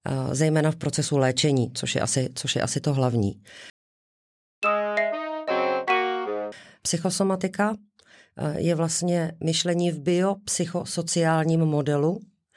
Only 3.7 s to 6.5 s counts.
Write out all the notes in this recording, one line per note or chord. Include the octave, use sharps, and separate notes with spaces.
G#3 D#6 E6 E7
E5 A#6 C7
D#4
C#3 F#3 C4 D#5
A#3 F#4 B6 D#7
G#2